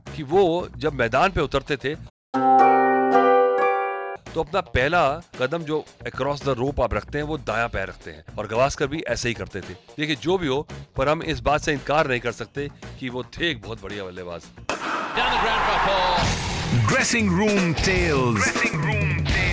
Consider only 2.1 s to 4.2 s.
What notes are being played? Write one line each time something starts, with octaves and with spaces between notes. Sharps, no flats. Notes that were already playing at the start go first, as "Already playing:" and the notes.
C3 C4
F#4 A#4 D5
G4 B4 F5 G5
C#5 D6